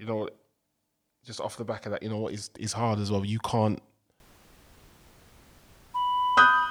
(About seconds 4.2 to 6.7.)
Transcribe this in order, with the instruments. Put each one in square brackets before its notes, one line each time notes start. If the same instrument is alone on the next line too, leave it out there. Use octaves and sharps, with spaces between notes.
[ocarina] B5
[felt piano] D#6 F#6 G6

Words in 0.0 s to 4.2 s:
You know what? Just off the back of that, you know what is is hard as well. You can't.